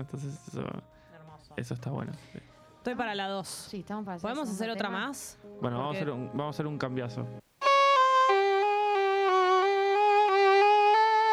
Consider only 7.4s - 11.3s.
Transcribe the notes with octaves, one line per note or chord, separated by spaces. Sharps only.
C#5
C5
G4
G#4
G4
F#4
G4
G#4
G4
G#4
A4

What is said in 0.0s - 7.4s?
Entonces eso, eso está bueno. sí. Estoy para la 2. Sí, estamos para ¿Podemos el hacer otra tema. más? Bueno, vamos a, hacer un, vamos a hacer un cambiazo.